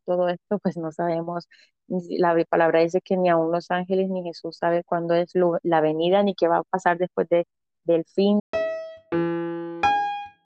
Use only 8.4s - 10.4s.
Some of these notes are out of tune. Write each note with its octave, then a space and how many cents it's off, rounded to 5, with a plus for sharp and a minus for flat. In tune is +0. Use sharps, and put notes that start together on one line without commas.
E5 -35
E3 +45
G#5 -30